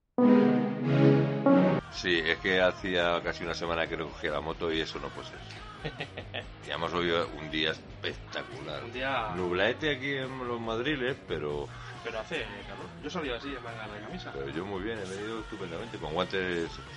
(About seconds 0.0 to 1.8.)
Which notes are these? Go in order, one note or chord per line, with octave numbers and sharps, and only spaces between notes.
C3 D#3 G#3 B3
E2 C#3 E3 G#3 C#4
E2 C3 D#3 F#3 C#4